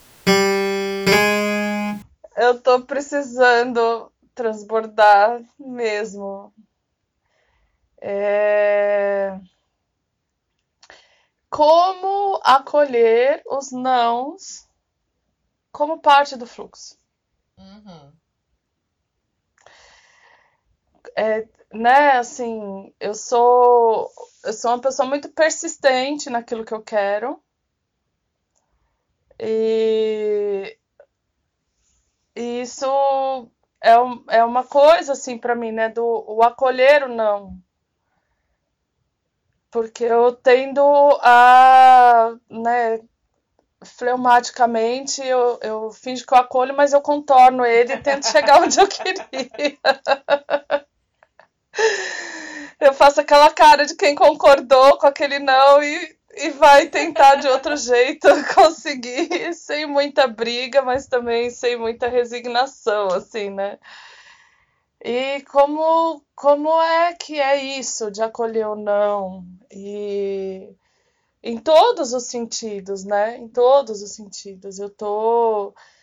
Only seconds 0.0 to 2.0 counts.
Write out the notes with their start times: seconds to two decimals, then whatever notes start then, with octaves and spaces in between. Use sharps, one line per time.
0.27 G3
1.07 G3
1.12 G#3